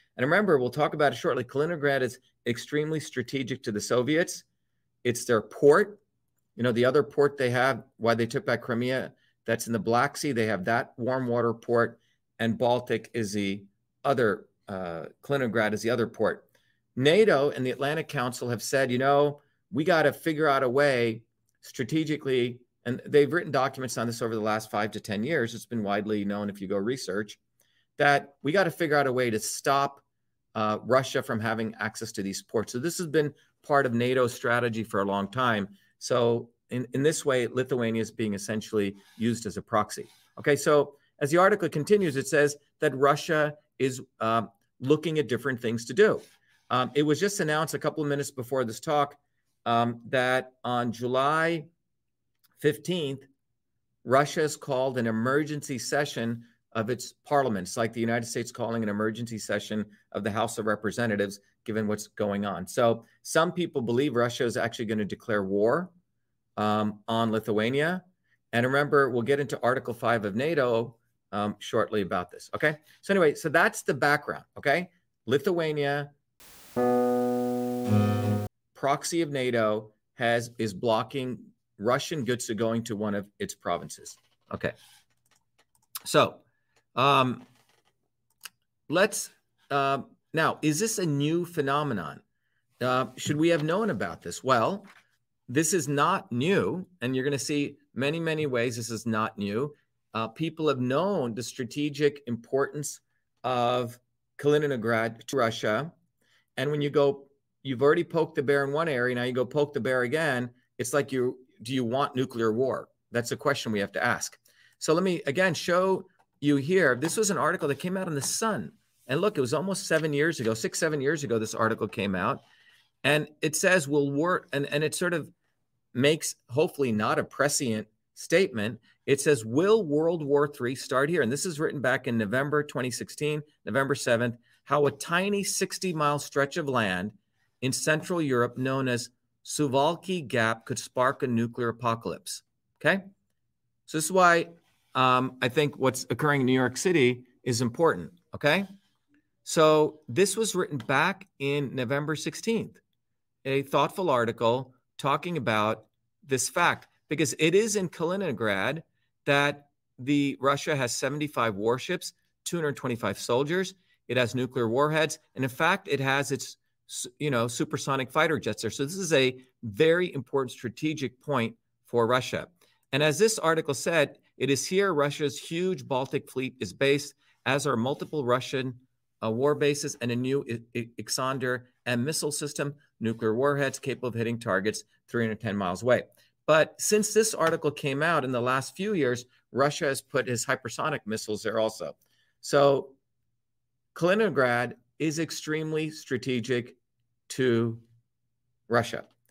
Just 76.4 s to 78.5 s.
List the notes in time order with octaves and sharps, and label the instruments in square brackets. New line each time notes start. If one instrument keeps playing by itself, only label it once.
[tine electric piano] B2 B3
[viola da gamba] G#2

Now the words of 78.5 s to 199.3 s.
proxy of NATO, has is blocking Russian goods to going to one of its provinces. Okay. So, um, let's uh, now is this a new phenomenon uh, should we have known about this well this is not new and you're going to see many many ways this is not new uh, people have known the strategic importance of kaliningrad to russia. And when you go you've already poked the bear in one area now you go poke the bear again it's like you do you want nuclear war? That's a question we have to ask. So let me again show you here this was an article that came out in the sun. And look, it was almost seven years ago, six, seven years ago, this article came out. And it says, will work, and, and it sort of makes hopefully not a prescient statement. It says, will World War III start here? And this is written back in November 2016, November 7th, how a tiny 60 mile stretch of land in Central Europe known as Suwalki Gap could spark a nuclear apocalypse. Okay. So this is why um, I think what's occurring in New York City is important. Okay. So this was written back in November 16th, a thoughtful article talking about this fact because it is in Kaliningrad that the Russia has 75 warships, 225 soldiers, it has nuclear warheads, and in fact, it has its you know supersonic fighter jets there. So this is a very important strategic point for Russia. And as this article said, it is here Russia's huge Baltic fleet is based, as are multiple Russian uh, war bases, and a new Iskander M missile system, nuclear warheads capable of hitting targets 310 miles away. But since this article came out in the last few years, Russia has put his hypersonic missiles there also. So Kaliningrad is extremely strategic to Russia.